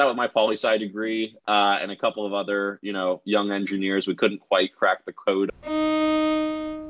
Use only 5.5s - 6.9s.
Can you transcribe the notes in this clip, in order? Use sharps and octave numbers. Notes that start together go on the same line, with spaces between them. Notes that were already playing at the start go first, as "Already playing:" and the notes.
D#4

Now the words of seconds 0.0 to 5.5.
out with my poli sci degree uh, and a couple of other you know young engineers we couldn't quite crack the code